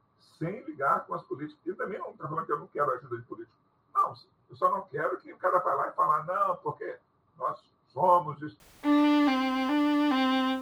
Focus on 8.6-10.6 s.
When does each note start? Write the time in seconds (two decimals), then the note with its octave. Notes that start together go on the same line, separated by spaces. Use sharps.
8.84 D4
9.27 C4
9.69 D4
10.10 C4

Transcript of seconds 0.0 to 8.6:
sem ligar com as políticas. E também não estou falando que eu não quero ajuda de político. Não, eu só não quero que o cara vá lá e falar, não, porque nós somos isso.